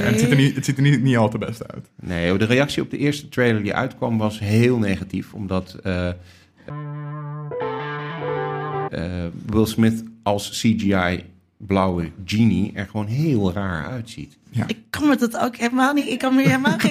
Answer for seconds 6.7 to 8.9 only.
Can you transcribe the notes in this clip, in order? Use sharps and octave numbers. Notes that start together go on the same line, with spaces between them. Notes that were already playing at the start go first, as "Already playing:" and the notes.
Already playing: D3
B4
C3 A4
D3
D3
E3
D3 B4
A4
G4
G4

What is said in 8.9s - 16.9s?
Will Smith als CGI blauwe genie er gewoon heel raar uitziet. Ik kan me dat ook helemaal niet. Ik kan me helemaal geen.